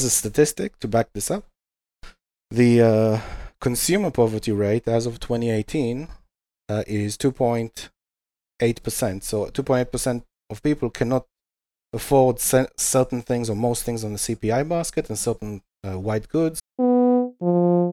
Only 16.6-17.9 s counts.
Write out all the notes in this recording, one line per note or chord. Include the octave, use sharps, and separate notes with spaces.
B3
F3